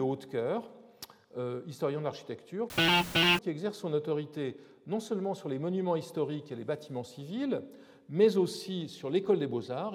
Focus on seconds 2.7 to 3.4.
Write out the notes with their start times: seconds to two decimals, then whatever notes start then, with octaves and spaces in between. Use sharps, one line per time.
2.78 E3
2.88 F3
3.16 E3
3.23 F3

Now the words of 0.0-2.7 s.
Hautecoeur, euh, historien de l'architecture,